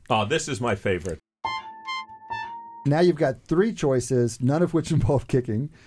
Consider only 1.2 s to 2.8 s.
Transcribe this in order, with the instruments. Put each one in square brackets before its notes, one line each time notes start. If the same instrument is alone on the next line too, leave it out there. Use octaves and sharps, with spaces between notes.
[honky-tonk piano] A5 [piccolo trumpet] C6
[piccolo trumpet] C6
[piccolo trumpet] A5 [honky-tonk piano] A#5